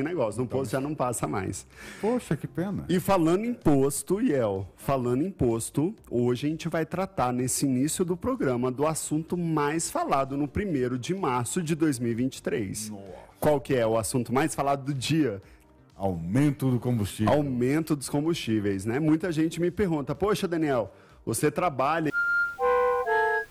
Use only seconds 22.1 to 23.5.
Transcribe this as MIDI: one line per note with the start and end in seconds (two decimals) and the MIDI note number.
22.11 22.48 89
22.59 23.00 71
22.59 23.00 79
22.59 23.00 84
23.04 23.35 69
23.04 23.35 70
23.04 23.35 77
23.04 23.35 92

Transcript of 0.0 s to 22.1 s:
Negócio. No Então, post já não passa mais. Poxa, que pena. E falando em imposto, Iel, falando em imposto, hoje a gente vai tratar nesse início do programa do assunto mais falado no primeiro de março de 2023. Qual que é o assunto mais falado do dia? Aumento do combustível. Aumento dos combustíveis, né? Muita gente me pergunta, poxa, Daniel, você trabalha